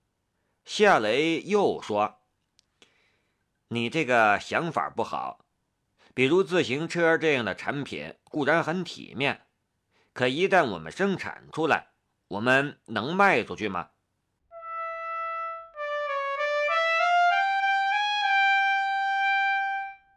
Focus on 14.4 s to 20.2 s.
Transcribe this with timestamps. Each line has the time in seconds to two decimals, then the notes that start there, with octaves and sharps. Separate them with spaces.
14.53 E5
15.77 D5
16.08 C#5
16.38 D5
16.69 E5
17.00 F5
17.31 G5
17.61 G5
17.92 G#5
18.24 G5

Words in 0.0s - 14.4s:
夏雷又说：“你这个想法不好。比如自行车这样的产品固然很体面，可一旦我们生产出来，我们能卖出去吗？